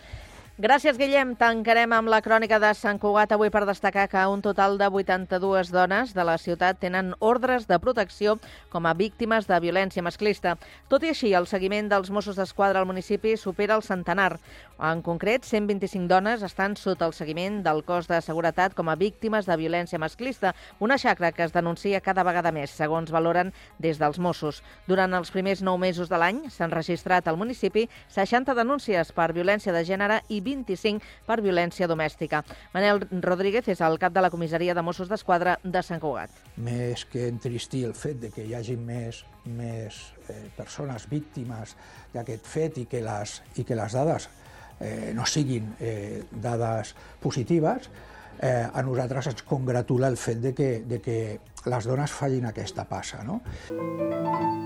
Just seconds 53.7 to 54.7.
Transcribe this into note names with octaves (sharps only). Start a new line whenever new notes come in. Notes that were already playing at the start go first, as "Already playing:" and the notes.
Already playing: A2 B4
E3 C5
A2 D5
E5
E3
A5
B5
A2 A5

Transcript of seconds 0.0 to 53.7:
Gràcies, Guillem. Tancarem amb la crònica de Sant Cugat avui per destacar que un total de 82 dones de la ciutat tenen ordres de protecció com a víctimes de violència masclista. Tot i així, el seguiment dels Mossos d'Esquadra al municipi supera el centenar. En concret, 125 dones estan sota el seguiment del cos de seguretat com a víctimes de violència masclista, una xacra que es denuncia cada vegada més, segons valoren des dels Mossos. Durant els primers nou mesos de l'any s'han registrat al municipi 60 denúncies per violència de gènere i 25 per violència domèstica. Manel Rodríguez és el cap de la comissaria de Mossos d'Esquadra de Sant Cugat. Més que entristir el fet de que hi hagi més, més eh, persones víctimes d'aquest fet i que les, i que les dades eh, no siguin eh, dades positives, eh, a nosaltres ens congratula el fet de que, de que les dones facin aquesta passa. No?